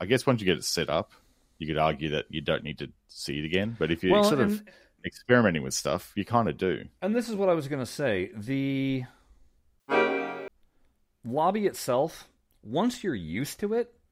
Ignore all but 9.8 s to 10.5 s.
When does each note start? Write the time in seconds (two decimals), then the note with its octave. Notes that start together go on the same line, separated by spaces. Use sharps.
9.89 C#3 F#3 A#3 D#4 G4